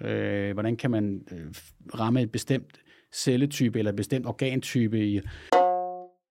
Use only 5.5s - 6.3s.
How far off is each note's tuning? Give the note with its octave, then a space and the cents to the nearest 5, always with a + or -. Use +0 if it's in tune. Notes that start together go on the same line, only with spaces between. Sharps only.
F#3 -45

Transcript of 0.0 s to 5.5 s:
Øh, hvordan kan man øh, ramme et bestemt celletype, eller et bestemt organtype i,